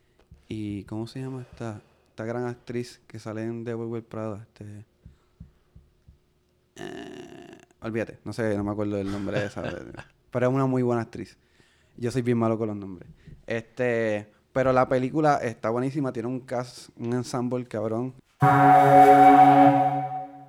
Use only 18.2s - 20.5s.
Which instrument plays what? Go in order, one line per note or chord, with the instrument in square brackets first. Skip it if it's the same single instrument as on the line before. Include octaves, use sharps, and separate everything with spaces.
[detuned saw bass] C#3 [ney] F#5